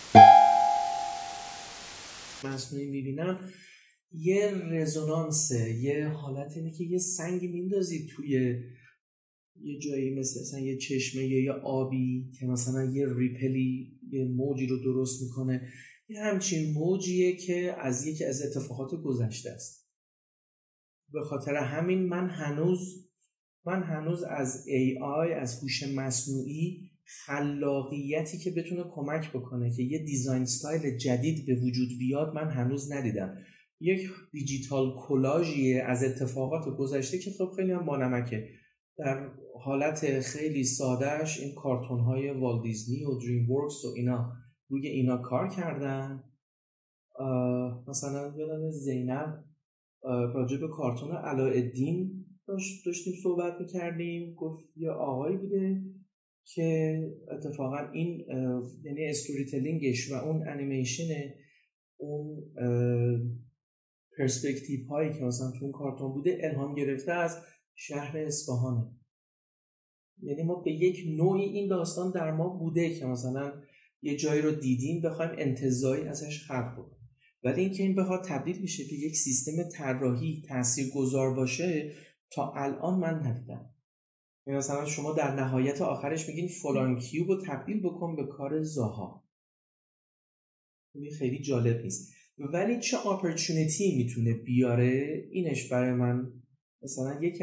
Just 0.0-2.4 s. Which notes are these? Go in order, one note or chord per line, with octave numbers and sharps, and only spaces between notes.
F5 G5 G#5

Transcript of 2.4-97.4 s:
مصنوعی می‌بینم یه رزونانسه یه حالت اینه که یه سنگی میندازی توی یه جایی مثل مثلا یه چشمه یا یه آبی که مثلا یه ripple ی یه موجی رو درست می‌کنه. یه همچین موجیه که از یکی از اتفاقات گذشته است. به خاطر همین من هنوز من هنوز از AI از هوش مصنوعی خلاقیتی که بتونه کمک بکنه که یه design style جدید به وجود بیاد من هنوز ندیدم. یک digital collage یه از اتفاقات گذشته که خب خیلی هم بانمکه در حالت خیلی سادهش این کارتون های والدیزنی و دریم ورکس و اینا. روی اینا کار کردن. مثلا یادم زینب راجع به کارتون علاءالدین داشت داشتیم صحبت می‌کردیم. گفت یه آقایی بوده که اتفاقا این یعنی استوری تلینگش و اون انیمیشن اون پرسپکتیو هایی که مثلا تو اون کارتون بوده الهام گرفته از شهر اصفهانه. یعنی ما به یک نوعی این داستان در ما بوده که مثلا یه جایی رو دیدیم بخوایم انتظایی ازش خلق بکنیم. ولی اینکه این بخواد تبدیل بشه به یک سیستم طراحی گذار باشه تا الان من ندیدم. یعنی مثلا شما در نهایت آخرش میگین فلان کیوب رو تبدیل بکن به کار زاها. این خیلی جالب نیست. ولی چه اپورتونیتی می‌تونه بیاره؟ اینش برای من مثلا یکی